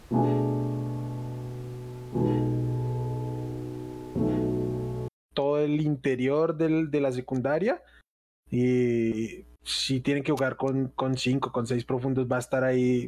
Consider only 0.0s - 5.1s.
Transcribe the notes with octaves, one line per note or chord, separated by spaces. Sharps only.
B2 A3 D4 G#4
B1 B2 G#3
B1 B2 F#3 A3